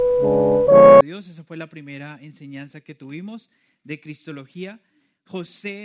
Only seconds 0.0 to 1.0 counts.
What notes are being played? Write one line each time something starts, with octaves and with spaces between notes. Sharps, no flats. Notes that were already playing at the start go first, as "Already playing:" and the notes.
Already playing: B4
C#3 G#3 D4
D3 F3 G#3 B3 C#5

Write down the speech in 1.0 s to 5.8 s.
Dios. Esa fue la primera enseñanza que tuvimos de Cristología. José